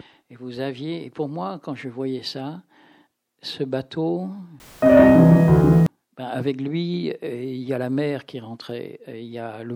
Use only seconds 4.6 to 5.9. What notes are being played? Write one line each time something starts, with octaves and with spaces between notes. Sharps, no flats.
C3 D#5
D5
C2 D#5
E3
E3
D2
E3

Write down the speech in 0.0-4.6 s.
Et vous aviez, et pour moi, quand je voyais ça, ce bateau,